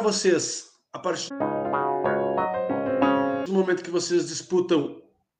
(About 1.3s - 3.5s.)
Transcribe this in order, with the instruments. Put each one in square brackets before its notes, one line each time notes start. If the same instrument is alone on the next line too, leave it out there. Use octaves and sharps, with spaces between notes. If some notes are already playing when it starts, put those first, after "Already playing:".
Already playing: [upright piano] C#4
[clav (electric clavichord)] C#2 [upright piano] D#4
[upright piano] F4
[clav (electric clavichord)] C#3 [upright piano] F#4
[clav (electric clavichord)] C#2 [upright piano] C#5
[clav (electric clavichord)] F#3 [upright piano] D#5
[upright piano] C5
[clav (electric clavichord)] C#2 [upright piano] C#4
[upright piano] C4
[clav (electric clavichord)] C#3 [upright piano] C#4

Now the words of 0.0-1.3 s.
vocês, a partir